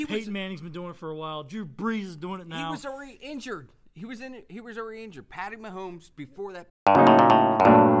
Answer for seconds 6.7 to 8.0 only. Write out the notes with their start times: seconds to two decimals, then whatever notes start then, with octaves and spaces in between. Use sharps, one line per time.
6.87 G2
6.95 G#2 C#3 F#3 A#3 D#4
7.07 A2
7.19 A#2
7.30 A2
7.60 F#2
7.65 G2 A#2 F#3 A3 D4